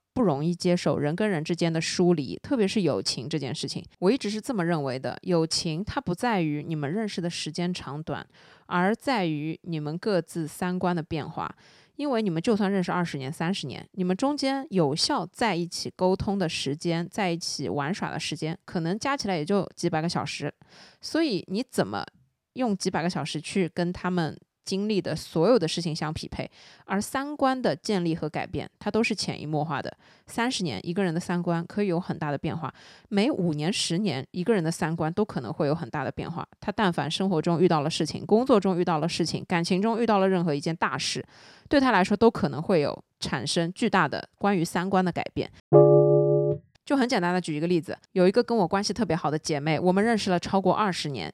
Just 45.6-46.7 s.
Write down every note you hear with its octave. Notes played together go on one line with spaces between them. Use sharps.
D3 F4 G#4 D5